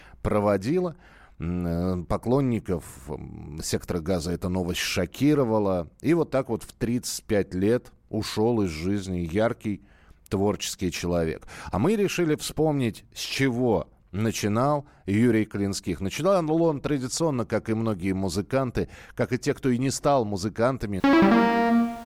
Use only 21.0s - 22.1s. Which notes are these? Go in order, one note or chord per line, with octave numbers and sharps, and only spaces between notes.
C#4
E4
G3
A#3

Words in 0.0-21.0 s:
проводила. Э, поклонников сектора газа эта новость шокировала. И вот так вот в 35 лет ушел из жизни яркий творческий человек. А мы решили вспомнить, с чего начинал Юрий Клинских. Начинал он традиционно, как и многие музыканты, как и те, кто и не стал музыкантами,